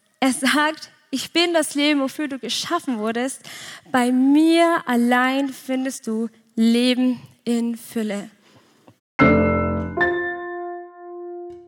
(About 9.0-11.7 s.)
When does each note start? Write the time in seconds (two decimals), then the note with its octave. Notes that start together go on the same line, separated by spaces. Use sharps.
9.19 F1 A3 D4 E6 F#6 C7
9.97 F4 A6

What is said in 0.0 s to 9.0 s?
Er sagt, ich bin das Leben, wofür du geschaffen wurdest. Bei mir allein findest du Leben in Fülle.